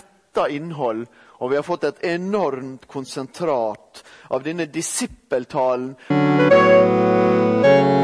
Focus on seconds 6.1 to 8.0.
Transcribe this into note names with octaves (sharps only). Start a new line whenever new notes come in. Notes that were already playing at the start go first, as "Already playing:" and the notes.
Already playing: D3 F#3 C#4
B4
A2 F#3 B3 C#5
C#3 F#3 A3 C#4 C#5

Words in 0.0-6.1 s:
metta innhold, og vi har fått et enormt konsentrat av denne disippeltalen,